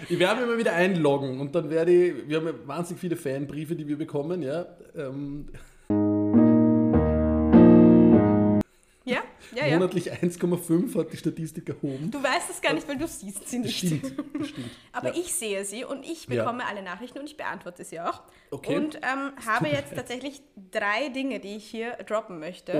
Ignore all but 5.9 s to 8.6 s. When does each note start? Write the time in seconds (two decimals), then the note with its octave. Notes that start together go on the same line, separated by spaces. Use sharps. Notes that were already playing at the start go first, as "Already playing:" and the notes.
Already playing: G#2 G#3 D#4
6.34 A#2 A#3 D#4
6.93 D#2 D#3 A#3 D#4
7.53 A#2 F3 A#3 D#4
8.12 G#2 G#3 D#4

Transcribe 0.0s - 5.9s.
Ich werde immer wieder einloggen und dann werde ich, wir haben ja wahnsinnig viele Fanbriefe, die wir bekommen, ja. Ähm,